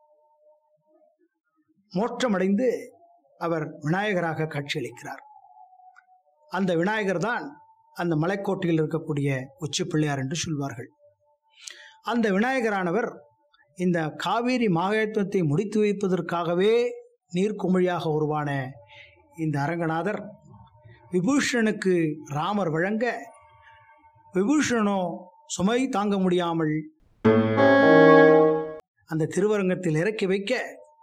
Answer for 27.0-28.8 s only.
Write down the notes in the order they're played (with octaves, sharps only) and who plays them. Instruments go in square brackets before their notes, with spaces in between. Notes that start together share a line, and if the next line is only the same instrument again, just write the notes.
[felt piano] A2 A3
[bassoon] C3 [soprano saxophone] C#4
[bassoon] D#3 [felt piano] E3